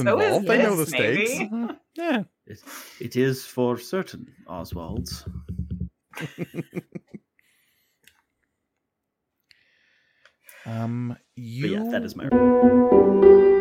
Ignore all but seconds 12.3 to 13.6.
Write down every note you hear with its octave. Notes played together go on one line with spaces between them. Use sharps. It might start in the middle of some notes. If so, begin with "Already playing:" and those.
B3
B3
G3
G4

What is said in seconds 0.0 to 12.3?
involved they know the maybe. stakes Mhm. Yeah. It, it is for certain, Oswald's. Um, you yeah, that is my